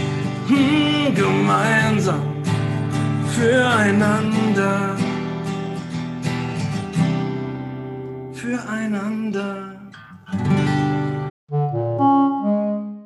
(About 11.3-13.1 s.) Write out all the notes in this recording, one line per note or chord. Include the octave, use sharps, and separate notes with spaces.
D3
A#2
C#4
G#3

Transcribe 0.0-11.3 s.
Hm, gemeinsam, füreinander. Füreinander.